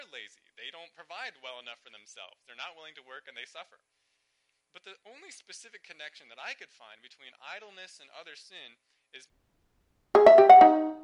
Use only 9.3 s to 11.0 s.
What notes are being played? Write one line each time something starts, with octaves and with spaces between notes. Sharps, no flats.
G#4
E5
G4
F#5
D#4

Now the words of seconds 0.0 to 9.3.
lazy. They don't provide well enough for themselves. They're not willing to work and they suffer. But the only specific connection that I could find between idleness and other sin is